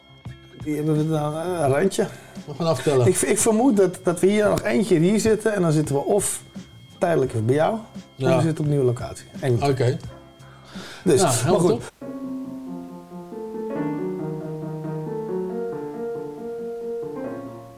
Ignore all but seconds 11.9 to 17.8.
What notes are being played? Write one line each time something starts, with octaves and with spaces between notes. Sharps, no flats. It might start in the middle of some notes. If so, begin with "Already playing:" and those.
C3 C#4
C3
C3
F3
F3
F3
A3
A3
C#4
D#3 D4
F#3
D#3
D#3
D#3
D#3
A3
F#3
A#3
D3
A#3
D3
A#3
A#3
A#3
D3
C4
A#2 C#4
A#2